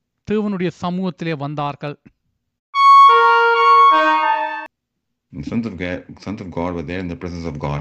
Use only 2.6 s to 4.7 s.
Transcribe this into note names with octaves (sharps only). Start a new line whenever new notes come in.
C#6
A#4
C#6
D#4
A5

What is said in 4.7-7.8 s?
And sons of God, sons of God were there in the presence of God.